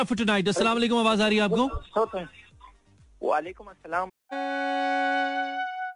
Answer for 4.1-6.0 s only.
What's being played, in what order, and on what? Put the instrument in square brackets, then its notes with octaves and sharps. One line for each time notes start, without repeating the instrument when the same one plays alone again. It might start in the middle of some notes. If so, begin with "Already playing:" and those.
[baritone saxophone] C#4 [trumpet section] F#5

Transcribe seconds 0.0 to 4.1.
फॉर टुनाइट अस्सलाम वालेकुम आवाज़ आ रही है आपको? वालेकुम अस्सलाम